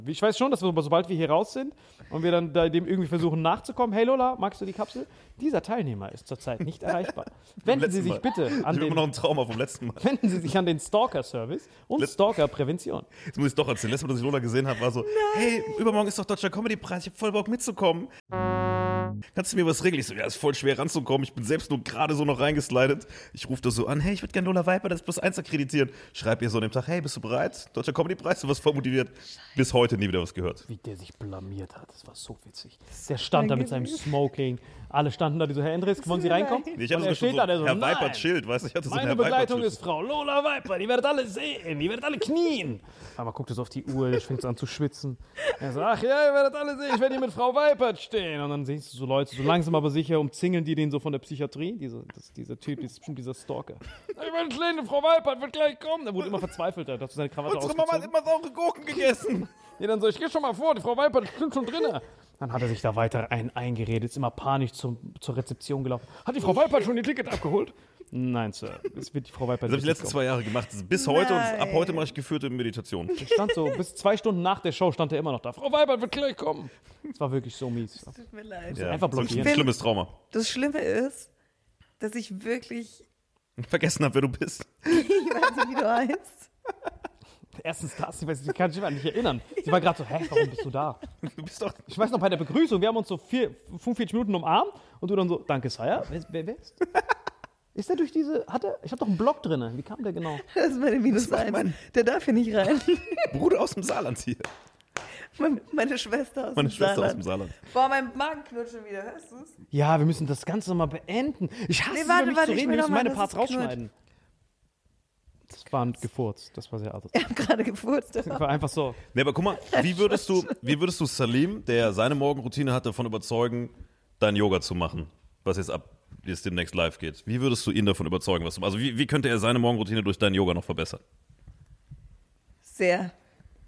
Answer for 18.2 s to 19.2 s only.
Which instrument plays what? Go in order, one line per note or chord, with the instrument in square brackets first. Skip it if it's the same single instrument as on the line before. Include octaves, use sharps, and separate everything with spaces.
[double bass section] G#1 [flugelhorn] F#3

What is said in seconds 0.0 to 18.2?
Ich weiß schon, dass wir, sobald wir hier raus sind und wir dann da dem irgendwie versuchen nachzukommen, hey Lola, magst du die Kapsel? Dieser Teilnehmer ist zurzeit nicht erreichbar. Wenden Sie sich Mal. bitte Ich an habe immer noch den, ein Trauma vom letzten Mal. wenden Sie sich an den Stalker-Service und Stalker-Prävention. Jetzt muss ich doch erzählen. Letztes Mal, dass ich Lola gesehen habe, war so, hey, übermorgen ist doch Deutscher Comedy-Preis, ich habe voll Bock mitzukommen.